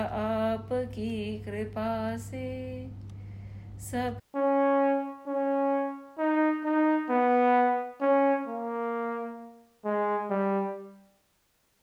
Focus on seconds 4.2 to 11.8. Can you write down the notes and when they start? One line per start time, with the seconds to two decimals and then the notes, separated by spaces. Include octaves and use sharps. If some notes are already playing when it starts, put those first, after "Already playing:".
4.35 C#4
5.27 C#4
6.18 D#4
6.64 D#4
7.09 B3
8.01 C#4
8.47 A#3
9.85 G#3
10.30 G3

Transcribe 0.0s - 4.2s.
आपकी कृपा से सब